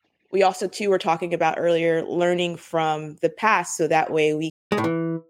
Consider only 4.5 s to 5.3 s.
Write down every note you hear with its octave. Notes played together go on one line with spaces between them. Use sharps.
G#3
A2
E3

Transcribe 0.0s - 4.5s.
we also too were talking about earlier learning from the past, so that way we